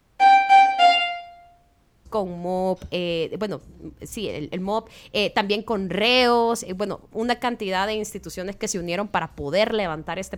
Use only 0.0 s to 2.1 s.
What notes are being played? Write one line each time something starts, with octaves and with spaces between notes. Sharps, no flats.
G5
G5
F5